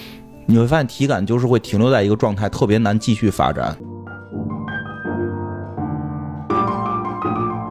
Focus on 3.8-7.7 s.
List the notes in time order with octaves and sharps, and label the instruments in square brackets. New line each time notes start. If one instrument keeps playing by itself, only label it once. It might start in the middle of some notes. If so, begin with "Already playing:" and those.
Already playing: [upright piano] G1 G2 F3 A#3
F6
A1 G2 D3 G3 A#3
C6
G6
D#6
G1 F2 D3 F3 A#3
F1 D#2 D3
A#1 A2 G3 D6
C6
D6
C6
A#1 A2 F3 D#6
D6
C6